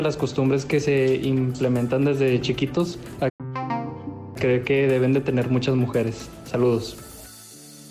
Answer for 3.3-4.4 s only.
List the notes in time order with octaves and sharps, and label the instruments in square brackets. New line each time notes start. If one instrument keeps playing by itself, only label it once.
[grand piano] C3
[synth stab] C4
[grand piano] D#3
[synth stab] A#3
[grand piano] G2
G2